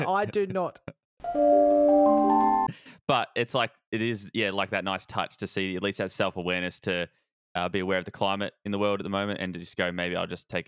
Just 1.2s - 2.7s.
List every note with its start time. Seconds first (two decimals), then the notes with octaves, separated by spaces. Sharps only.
1.24 F5
1.35 D4 D5
1.52 G4
1.71 D4 D5
1.88 D4 G5
2.06 A3 C6
2.17 G5
2.24 G4
2.30 A5
2.41 C4 C6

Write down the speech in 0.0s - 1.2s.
I do not